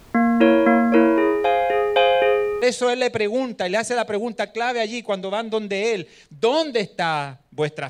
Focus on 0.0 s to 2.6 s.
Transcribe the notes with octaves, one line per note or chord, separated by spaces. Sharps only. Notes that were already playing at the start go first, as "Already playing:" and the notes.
A#3
E4 A#4 C#5
A#3
E4 A#4 C#5
G#4
C5 F5 G#5
G#4
C5 F5 G#5
G#4